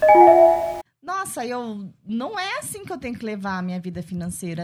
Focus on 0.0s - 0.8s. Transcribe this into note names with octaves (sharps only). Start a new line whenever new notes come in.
D#5
G#5
F4
F#5
E5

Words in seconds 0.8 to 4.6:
nossa, eu não é assim que eu tenho que levar a minha vida financeira.